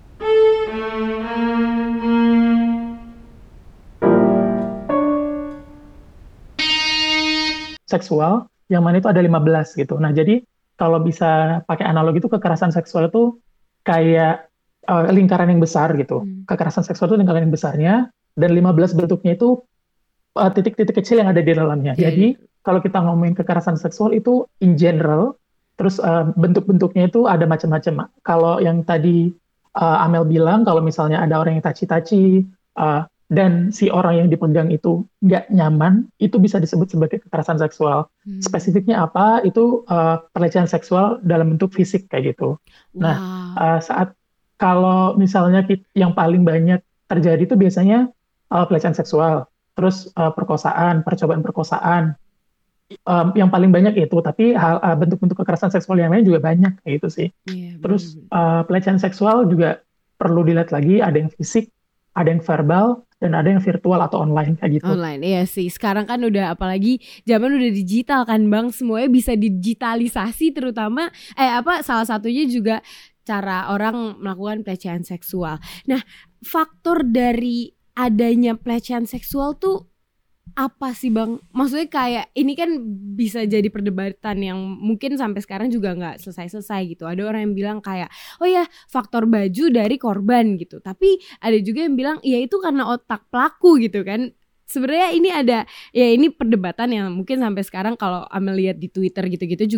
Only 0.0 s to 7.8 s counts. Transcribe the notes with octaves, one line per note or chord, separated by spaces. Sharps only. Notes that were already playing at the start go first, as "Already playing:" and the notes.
A4
A3
A#3
A#3
A#2 F3 G3 E4 A#4
D4 C#5
D#4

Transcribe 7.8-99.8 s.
seksual yang mana itu ada 15 gitu. Nah, jadi kalau bisa pakai analogi itu kekerasan seksual itu kayak uh, lingkaran yang besar gitu. Hmm. Kekerasan seksual itu lingkaran yang besarnya dan 15 bentuknya itu titik-titik uh, kecil yang ada di dalamnya. Yeah. Jadi iya kalau kita ngomongin kekerasan seksual itu in general, terus uh, bentuk-bentuknya itu ada macam-macam. Kalau yang tadi uh, Amel bilang, kalau misalnya ada orang yang taci-taci uh, dan si orang yang dipegang itu nggak nyaman, itu bisa disebut sebagai kekerasan seksual. Hmm. Spesifiknya apa? Itu uh, pelecehan seksual dalam bentuk fisik kayak gitu. Wow. Nah, uh, saat kalau misalnya yang paling banyak terjadi itu biasanya uh, pelecehan seksual, terus uh, perkosaan, percobaan perkosaan, um, yang paling banyak itu tapi hal uh, bentuk-bentuk kekerasan seksual yang lain juga banyak gitu sih yeah, terus uh, pelecehan seksual juga perlu dilihat lagi ada yang fisik ada yang verbal dan ada yang virtual atau online kayak gitu. Online, iya sih. Sekarang kan udah apalagi zaman udah digital kan, Bang. Semuanya bisa digitalisasi terutama eh apa salah satunya juga cara orang melakukan pelecehan seksual. Nah, faktor dari adanya pelecehan seksual tuh apa sih bang? Maksudnya kayak ini kan bisa jadi perdebatan yang mungkin sampai sekarang juga nggak selesai-selesai gitu. Ada orang yang bilang kayak, oh ya faktor baju dari korban gitu. Tapi ada juga yang bilang, ya itu karena otak pelaku gitu kan. Sebenarnya ini ada, ya ini perdebatan yang mungkin sampai sekarang kalau Amel lihat di Twitter gitu-gitu